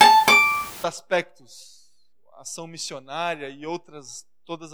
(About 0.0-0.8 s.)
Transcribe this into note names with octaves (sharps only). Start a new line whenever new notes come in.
A5
D6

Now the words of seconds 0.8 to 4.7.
aspectos, ação missionária e outras, todas